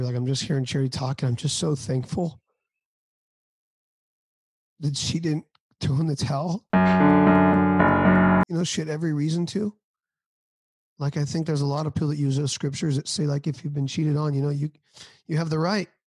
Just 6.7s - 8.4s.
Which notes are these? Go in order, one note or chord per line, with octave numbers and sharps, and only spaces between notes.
F#2
D3
F#2
F#2
F#1
F#2